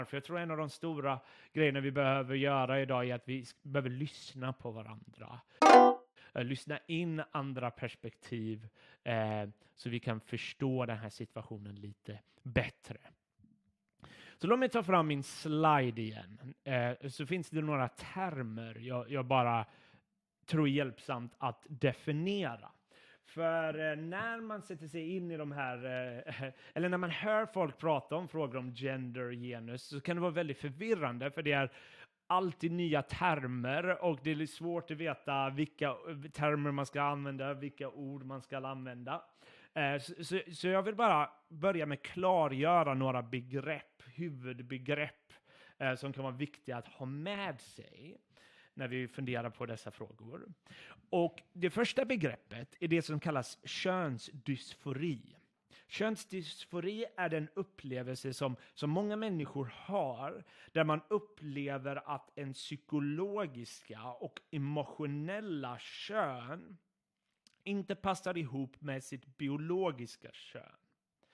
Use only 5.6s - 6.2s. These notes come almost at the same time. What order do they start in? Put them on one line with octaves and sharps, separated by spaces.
D#4 G4 F4 B3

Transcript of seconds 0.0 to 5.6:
För jag tror en av de stora grejerna vi behöver göra idag är att vi behöver lyssna på varandra.